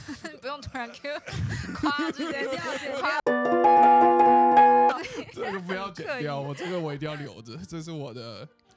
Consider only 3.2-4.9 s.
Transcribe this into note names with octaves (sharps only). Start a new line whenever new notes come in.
B3 D5
F5
F4
G#5
B3
F5
F4 F5
G#5
B3
F4
G#5